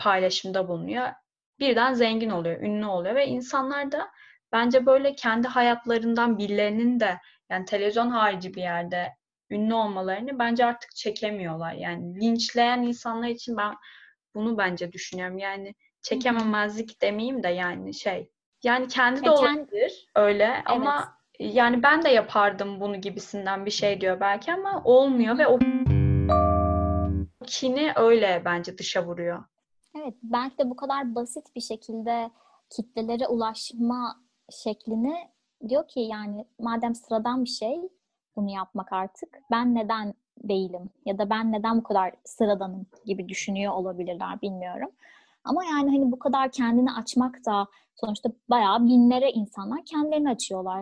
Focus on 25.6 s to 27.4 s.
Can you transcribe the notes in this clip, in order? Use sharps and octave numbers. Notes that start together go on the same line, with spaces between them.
B3 C4
E2 G2 C3
D#5 F5 D6